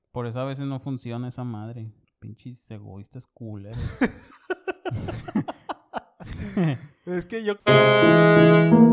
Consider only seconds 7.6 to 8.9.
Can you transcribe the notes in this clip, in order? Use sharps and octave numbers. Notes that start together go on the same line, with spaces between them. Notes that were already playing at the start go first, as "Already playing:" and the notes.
C3 G#3
E3
E3
A#3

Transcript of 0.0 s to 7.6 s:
Por eso a veces no funciona esa madre. Pinches egoístas culeros. Es que yo...